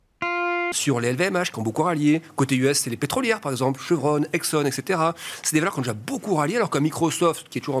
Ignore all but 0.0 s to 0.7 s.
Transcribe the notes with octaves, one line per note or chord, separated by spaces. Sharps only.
F4